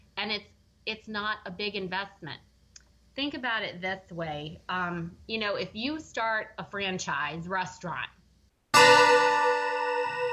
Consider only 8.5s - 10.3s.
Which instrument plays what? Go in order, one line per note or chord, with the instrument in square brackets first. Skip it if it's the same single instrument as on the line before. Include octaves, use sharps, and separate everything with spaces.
[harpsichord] D4 [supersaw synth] B4 A#5 E7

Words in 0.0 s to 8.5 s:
and it's it's not a big investment. Think about it this way: um, you know, if you start a franchise restaurant